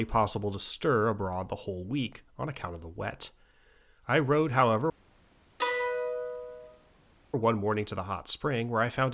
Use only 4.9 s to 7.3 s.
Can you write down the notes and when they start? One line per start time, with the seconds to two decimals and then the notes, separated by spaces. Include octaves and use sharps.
5.60 B4 D#5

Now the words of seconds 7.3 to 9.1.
one morning to the hot spring, where I found